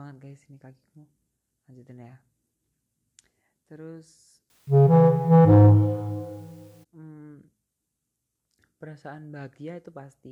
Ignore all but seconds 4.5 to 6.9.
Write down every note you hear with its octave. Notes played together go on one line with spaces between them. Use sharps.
C#3
E3
E3
G#2